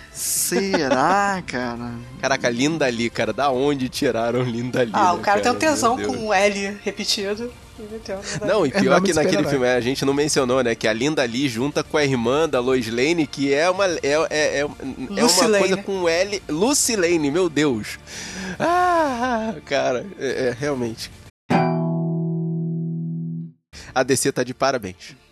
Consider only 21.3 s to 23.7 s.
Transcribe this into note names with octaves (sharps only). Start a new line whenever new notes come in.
B2 E3 F#4 G5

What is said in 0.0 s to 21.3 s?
Será, cara? Caraca, linda ali, cara. Da onde tiraram linda ali? Ah, né, o cara tem um tesão com um L repetido. Não, e É pior que naquele super-herói. filme, a gente não mencionou, né? Que a Linda Lee junta com a irmã da Lois Lane, que é uma. É, é, é, é uma Lane. coisa com L. Lucy Lane, meu Deus. Ah, cara, é, é, realmente.